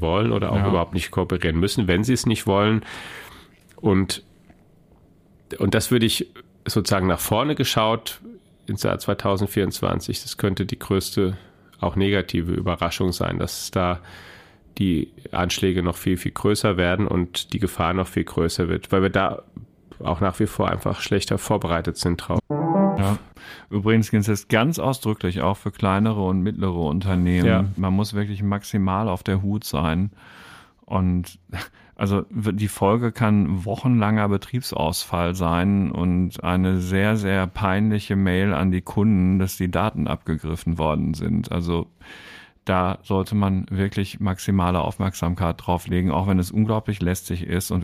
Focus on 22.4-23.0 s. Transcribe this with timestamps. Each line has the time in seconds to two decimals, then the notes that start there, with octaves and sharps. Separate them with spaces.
22.50 D3
22.60 E3
22.74 G3